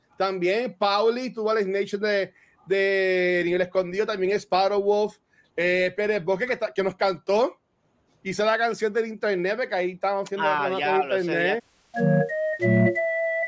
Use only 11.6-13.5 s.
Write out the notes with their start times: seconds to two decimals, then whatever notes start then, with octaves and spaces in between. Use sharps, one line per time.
11.95 D#3 F#3 A#3 C#5
12.29 D#5
12.62 A#2 F#3 A3 E5
12.95 E5